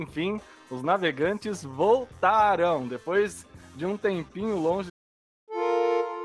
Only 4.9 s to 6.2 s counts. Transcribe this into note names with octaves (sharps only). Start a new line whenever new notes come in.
F4 A4 A#4